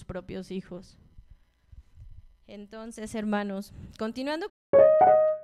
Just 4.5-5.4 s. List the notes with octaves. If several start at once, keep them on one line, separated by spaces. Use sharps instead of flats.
C#5
D#5
F#5
D#5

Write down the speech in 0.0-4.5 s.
propios hijos. Entonces, hermanos, continuando